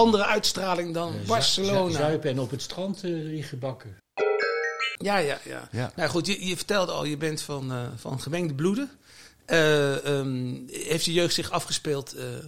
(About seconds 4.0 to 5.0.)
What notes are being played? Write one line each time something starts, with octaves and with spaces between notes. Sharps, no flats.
G#4 A4 D#5 G5
A#4 E6 G6 G#6 C#7
A#6
E6 C7 D7 E7 F#7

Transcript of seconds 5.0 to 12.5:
Ja, ja, ja, ja. Nou goed, je, je vertelde al, je bent van, uh, van gemengde bloeden. Uh, um, heeft je jeugd zich afgespeeld